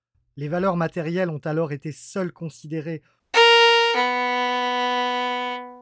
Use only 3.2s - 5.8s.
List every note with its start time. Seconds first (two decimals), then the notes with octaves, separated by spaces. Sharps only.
3.34 A#4
3.96 B3